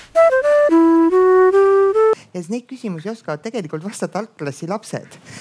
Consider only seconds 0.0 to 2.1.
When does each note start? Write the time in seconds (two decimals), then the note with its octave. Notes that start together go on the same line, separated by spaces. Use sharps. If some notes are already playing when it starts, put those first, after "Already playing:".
0.15 E5
0.31 C5
0.43 D5
0.70 E4
1.11 F#4
1.52 G4
1.94 A4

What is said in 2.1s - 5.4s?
ja siis neid küsimusi oskavad tegelikult vastata algklassi lapsed.